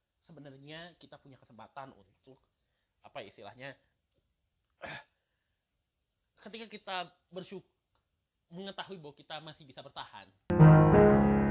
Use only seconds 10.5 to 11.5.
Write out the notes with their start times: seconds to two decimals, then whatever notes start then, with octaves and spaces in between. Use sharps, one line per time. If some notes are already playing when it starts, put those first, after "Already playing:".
Already playing: F2 G#2 F3
10.60 G#1 D#3
10.77 F3
10.93 C#2 G#3
11.10 C#3